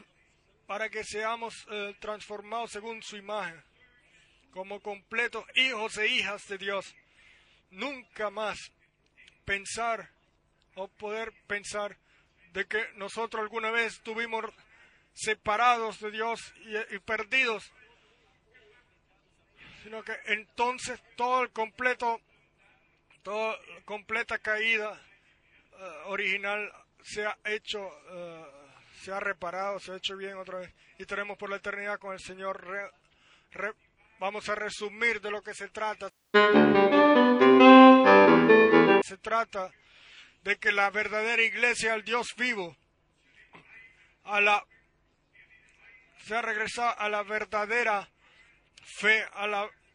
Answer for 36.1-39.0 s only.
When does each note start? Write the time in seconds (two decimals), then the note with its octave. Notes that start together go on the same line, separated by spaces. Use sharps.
36.34 G#3
36.53 D2
36.74 G3
36.91 D4
37.15 B3
37.40 C3
37.59 C4
38.05 G2
38.26 E2
38.48 A3
38.72 E2
38.87 G3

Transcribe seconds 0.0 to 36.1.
para que seamos eh, transformados según su imagen, como completos hijos e hijas de Dios. Nunca más pensar o poder pensar de que nosotros alguna vez estuvimos separados de Dios y perdidos sino que entonces todo el completo, toda completa caída eh, original se ha hecho, eh, se ha reparado, se ha hecho bien otra vez y estaremos por la eternidad con el Señor. vamos a resumir de lo que se trata.